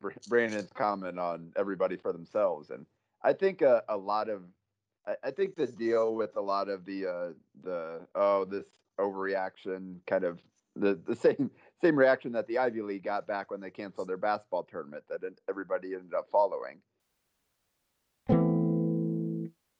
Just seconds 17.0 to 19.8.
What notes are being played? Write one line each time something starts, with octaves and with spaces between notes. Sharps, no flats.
E3 A3 B3 C4